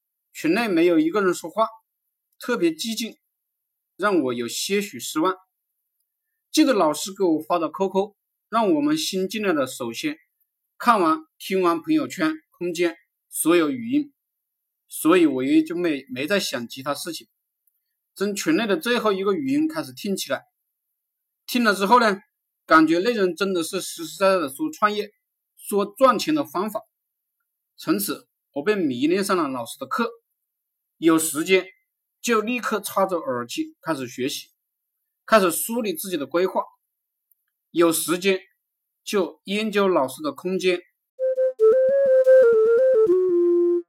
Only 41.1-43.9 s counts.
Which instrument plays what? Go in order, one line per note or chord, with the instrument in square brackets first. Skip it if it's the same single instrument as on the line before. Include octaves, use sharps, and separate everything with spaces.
[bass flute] C5
C5
A4
C5
C#5
C5
C5
A#4
A4
A#4
C5
A4
F4
F#4
F4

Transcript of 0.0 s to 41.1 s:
群内没有一个人说话，特别寂静，让我有些许失望。记得老师给我发的 QQ，让我们新进来的首先看完、听完朋友圈、空间所有语音，所以我也就没没再想其他事情。从群内的最后一个语音开始听起来，听了之后呢，感觉内容真的是实实在在的说创业、说赚钱的方法。从此，我便迷恋上了老师的课。有时间就立刻插着耳机开始学习，开始梳理自己的规划。有时间就研究老师的空间、